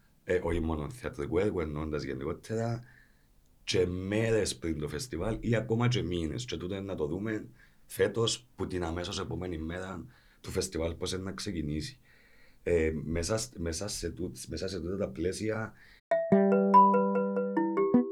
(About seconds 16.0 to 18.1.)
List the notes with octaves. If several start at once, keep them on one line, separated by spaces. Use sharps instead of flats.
E5
G3 E5
B4
B5
B4
B4
B4
E4
G4
B3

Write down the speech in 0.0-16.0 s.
ε, όχι μόνο θεατρικού έργου, εννοώντας γενικότερα, και μέρες πριν το φεστιβάλ ή ακόμα και μήνες. Και τούτο να το δούμε φέτος που την αμέσως επόμενη μέρα του φεστιβάλ πώς να ξεκινήσει. Ε, μέσα, μέσα, σε τούτ, μέσα σε τούτα τα πλαίσια